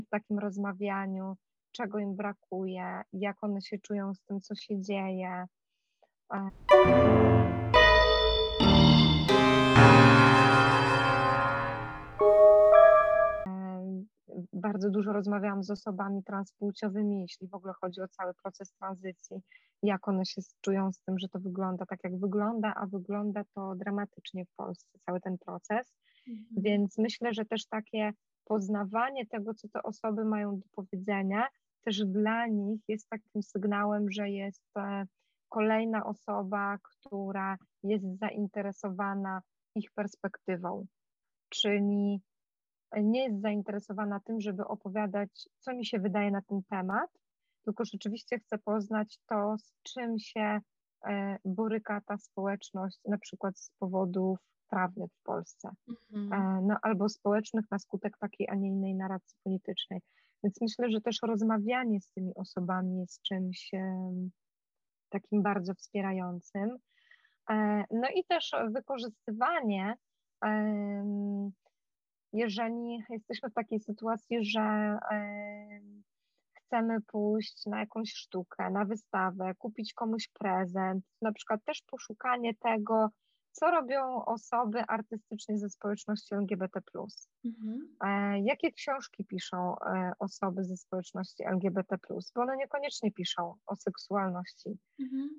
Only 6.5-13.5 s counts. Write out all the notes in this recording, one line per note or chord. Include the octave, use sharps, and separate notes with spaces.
F#4 D5 B5
F2 B2
A2
A1 A4 B4 D#5 B5
D#2 A#2 G3 D4 A5 A#5 C6
C3 G#3 G4 C5
D#2 A#2 C#3
G#4 D#5 C#6
E5 D6 G#6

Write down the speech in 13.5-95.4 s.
Bardzo dużo rozmawiałam z osobami transpłciowymi, jeśli w ogóle chodzi o cały proces tranzycji, jak one się czują z tym, że to wygląda tak, jak wygląda, a wygląda to dramatycznie w Polsce, cały ten proces. Mhm. Więc myślę, że też takie poznawanie tego, co te osoby mają do powiedzenia, też dla nich jest takim sygnałem, że jest e, kolejna osoba, która jest zainteresowana ich perspektywą, czyli nie jest zainteresowana tym, żeby opowiadać, co mi się wydaje na ten temat, tylko rzeczywiście chce poznać to, z czym się e, boryka ta społeczność, na przykład z powodów prawnych w Polsce, mhm. E, no, albo społecznych na skutek takiej, a nie innej narracji politycznej. Więc myślę, że też rozmawianie z tymi osobami jest czymś takim bardzo wspierającym. E, no i też wykorzystywanie, jeżeli jesteśmy w takiej sytuacji, że chcemy pójść na jakąś sztukę, na wystawę, kupić komuś prezent, na przykład też poszukanie tego, co robią osoby artystycznie ze społeczności LGBT. Mhm. E, jakie książki piszą e, osoby ze społeczności LGBT, bo one niekoniecznie piszą o seksualności. Mhm.